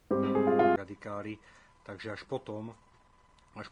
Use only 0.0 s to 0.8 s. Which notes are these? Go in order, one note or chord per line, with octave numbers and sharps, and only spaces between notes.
G#2 G3 C4 G4
G#4
F4
F4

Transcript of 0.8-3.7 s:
radikáli, takže až potom, až